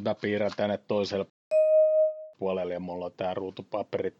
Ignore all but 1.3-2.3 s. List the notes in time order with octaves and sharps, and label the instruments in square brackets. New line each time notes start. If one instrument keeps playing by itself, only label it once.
[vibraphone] D#5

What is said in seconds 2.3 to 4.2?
puolelle ja mulla on tää ruutupaperi